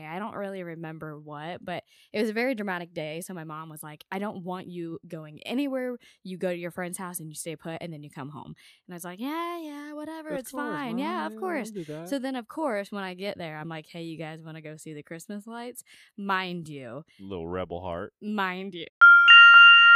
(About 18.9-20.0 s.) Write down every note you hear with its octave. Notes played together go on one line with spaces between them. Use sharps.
F6
A#6 F7
F6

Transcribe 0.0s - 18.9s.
I don't really remember what, but it was a very dramatic day. So my mom was like, I don't want you going anywhere. You go to your friend's house and you stay put and then you come home. And I was like, Yeah, yeah, whatever. it's fine. Yeah, of course. So then, of course, when I get there, I'm like, hey, you guys want to go see the Christmas lights? Mind you, little rebel heart mind you.